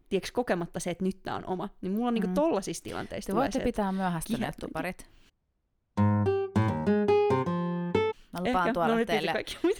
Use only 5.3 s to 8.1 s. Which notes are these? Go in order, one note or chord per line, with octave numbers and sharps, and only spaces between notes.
G#2
G4
A2
D#2
G#3
G#4
C3
F3
A4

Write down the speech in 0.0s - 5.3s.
tieks, kokematta se, että nyt tämä on oma. Niin mulla on niinku tollasissa tilanteissa Te voitte se, pitää myöhästyneet tuparit.